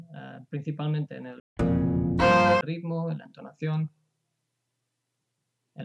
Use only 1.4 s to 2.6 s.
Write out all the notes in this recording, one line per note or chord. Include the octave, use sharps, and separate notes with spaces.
E1 F2 A#2 C#3
G2 F3 A#3 F4 C5